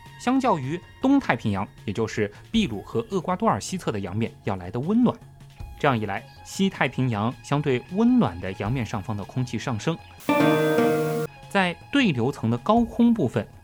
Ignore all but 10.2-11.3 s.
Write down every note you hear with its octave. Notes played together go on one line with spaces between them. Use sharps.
D4
D#3 A#3 D#4
D#3 A#3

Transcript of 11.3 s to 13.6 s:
在对流层的高空部分，